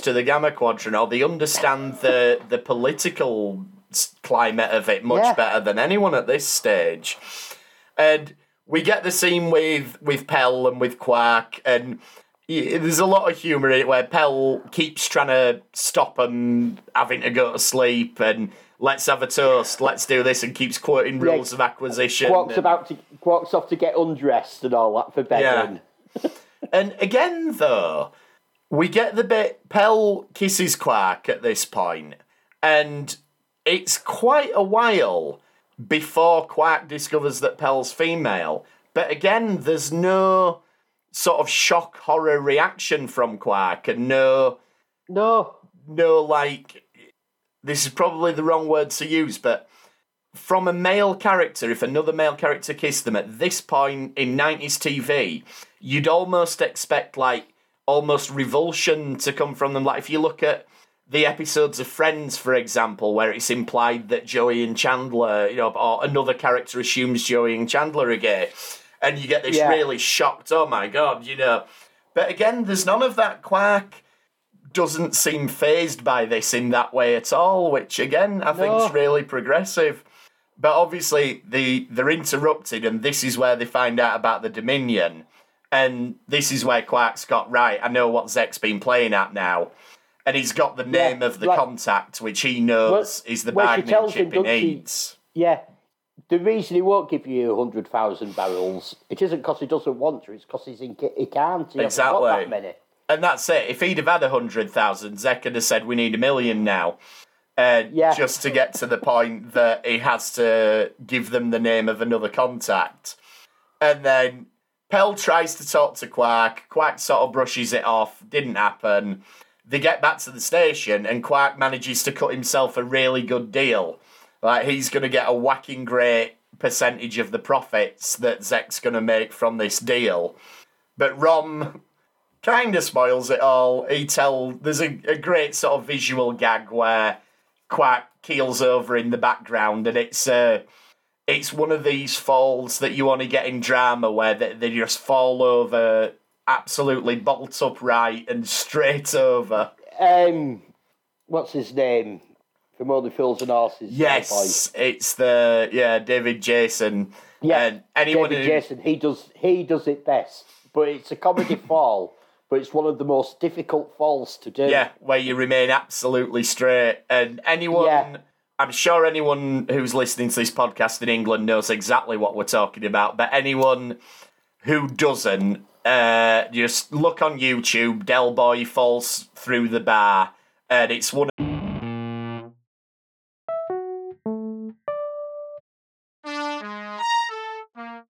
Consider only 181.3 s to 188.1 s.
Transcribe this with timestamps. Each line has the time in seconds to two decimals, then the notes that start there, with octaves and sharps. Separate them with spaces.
181.40 G#1 D#2 D3 D4
181.61 F#1 D2 G3
181.82 A#2
183.49 E5
183.70 F#4
184.26 A3
184.88 D5
186.25 D4
186.61 G#3
186.99 A#5
187.30 A4
187.75 A#3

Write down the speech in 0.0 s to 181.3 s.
to the Gamma Quadrant, or they understand the the political climate of it much Yeah. better than anyone at this stage. And we get the scene with with Pell and with Quark, and there's a lot of humour in it where Pell keeps trying to stop them having to go to sleep and. Let's have a toast. Let's do this, and keeps quoting rules of acquisition. Quark's and- about to Quark's off to get undressed and all that for bedding. And again, though, we get the bit Pell kisses Quark at this point, and it's quite a while before Quark discovers that Pell's female. But again, there's no sort of shock horror reaction from Quark, and no, No, no like. This is probably the wrong word to use, but from a male character, if another male character kissed them at this point in 90s TV, you'd almost expect like almost revulsion to come from them. Like if you look at the episodes of Friends, for example, where it's implied that Joey and Chandler, you know, or another character assumes Joey and Chandler are gay, and you get this Yeah. really shocked, oh my god, you know. But again, there's none of that Quark doesn't seem phased by this in that way at all, which again I think is really progressive. But obviously the they're interrupted, and this is where they find out about the Dominion, and this is where Quark's got right. I know what Zek's been playing at now, and he's got the name Yeah, of the right. contact, which he knows is the well, bargaining tells him, he needs. yeah. The reason he won't give you hundred thousand barrels, it isn't because he doesn't want to. It's because he's in, he can't. He hasn't got Exactly. that many. And that's it. If he'd have had a hundred thousand, Zek would have said we need a million now. Uh, Yeah. Just to get to the point that he has to give them the name of another contact. And then Pell tries to talk to Quark. Quark sort of brushes it off. Didn't happen. They get back to the station, and Quark manages to cut himself a really good deal. Like he's going to get a whacking great percentage of the profits that Zek's going to make from this deal. But Rom kind of spoils it all. He tell there's a, a great sort of visual gag where Quark keels over in the background, and it's uh, it's one of these falls that you only get in drama where they, they just fall over absolutely bolt upright and straight over. Um, what's his name? From Only Fools and Horses. Yes, it's the yeah David Jason. Yeah, and anyone David who Jason. He does. He does it best. But it's a comedy fall. But it's one of the most difficult falls to do. Yeah, where you remain absolutely straight. And anyone, Yeah. I'm sure anyone who's listening to this podcast in England knows exactly what we're talking about. But anyone who doesn't, uh, just look on YouTube. Del Boy falls through the bar, and it's one